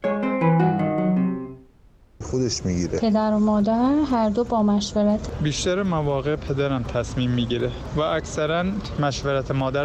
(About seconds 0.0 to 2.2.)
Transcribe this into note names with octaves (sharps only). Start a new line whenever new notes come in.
G#3 C#5
C4 C5
E3 B4
G2 F#4
D#3
F#3
C3